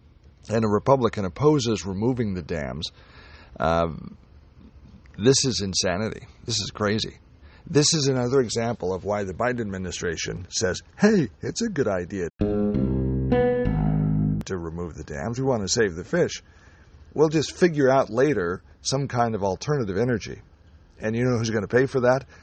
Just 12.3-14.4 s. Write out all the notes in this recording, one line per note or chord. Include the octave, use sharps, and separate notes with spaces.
G#2
C2
B3
G#1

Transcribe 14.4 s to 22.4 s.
to remove the dams. We want to save the fish. We'll just figure out later some kind of alternative energy. And you know who's going to pay for that?